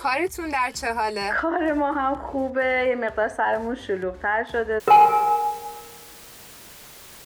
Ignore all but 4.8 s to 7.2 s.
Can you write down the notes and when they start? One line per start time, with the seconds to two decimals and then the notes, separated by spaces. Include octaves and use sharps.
4.88 A#4 G#5